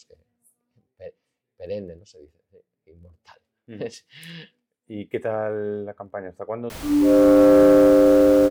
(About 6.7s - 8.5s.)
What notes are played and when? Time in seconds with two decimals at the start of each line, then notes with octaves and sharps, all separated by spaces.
6.83 D4
7.00 G4 C5 D#5
7.18 D4
7.35 G4 C5 D#5
7.53 D4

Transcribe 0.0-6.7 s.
que perenne, ¿no? Se dice, inmortal. ¿Y qué tal la campaña? ¿Hasta cuándo